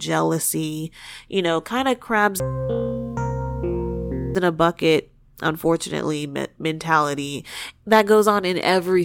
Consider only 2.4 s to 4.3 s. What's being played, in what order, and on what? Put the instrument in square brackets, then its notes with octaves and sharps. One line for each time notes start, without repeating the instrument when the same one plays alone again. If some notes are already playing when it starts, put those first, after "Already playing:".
Already playing: [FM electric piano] C2 C3 C5
A#3
C2 A#4
F3
C3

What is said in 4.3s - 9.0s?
in a bucket unfortunately me- mentality that goes on in every